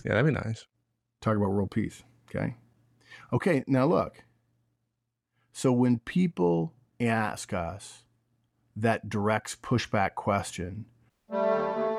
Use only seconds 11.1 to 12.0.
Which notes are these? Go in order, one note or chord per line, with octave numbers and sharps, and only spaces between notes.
G3 A3
D#2
D#2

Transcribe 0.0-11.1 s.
Yeah, that'd be nice. Talk about world peace. Okay. Okay. Now look. So when people ask us that direct pushback question,